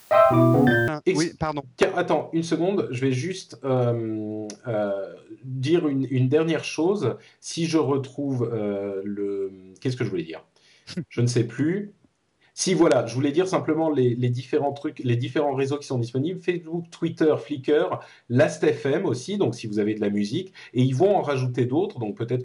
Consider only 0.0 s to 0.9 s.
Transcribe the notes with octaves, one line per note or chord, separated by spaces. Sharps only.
D#5 E5 G5 C6 D#6 E6
B2 E4 D6
C#3 B3
A#2 G6 A6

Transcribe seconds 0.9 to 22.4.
Euh, oui, pardon. Tiens, attends une seconde. Je vais juste euh, euh, dire une, une, dernière chose. Si je retrouve euh, le, qu'est-ce que je voulais dire? Je ne sais plus. Si voilà, je voulais dire simplement les, différents trucs, les différents réseaux qui sont disponibles Facebook, Twitter, Flickr, Last.fm aussi. Donc si vous avez de la musique, et ils vont en rajouter d'autres, donc peut-être